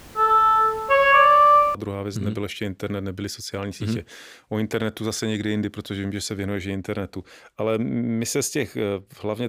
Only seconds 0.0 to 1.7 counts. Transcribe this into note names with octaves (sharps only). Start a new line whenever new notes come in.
A4
C#5
D5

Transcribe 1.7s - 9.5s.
druhá věc, hmm. nebyl ještě internet, nebyly sociální sítě. Hmm. O internetu zase někdy jindy, protože vím, že se věnuješ internetu. Ale my se z těch, hlavně